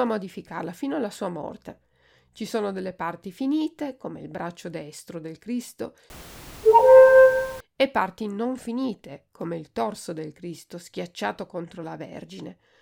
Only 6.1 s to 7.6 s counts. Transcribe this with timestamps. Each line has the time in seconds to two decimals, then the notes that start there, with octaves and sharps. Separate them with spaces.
6.65 A4
6.73 A#5
6.81 C5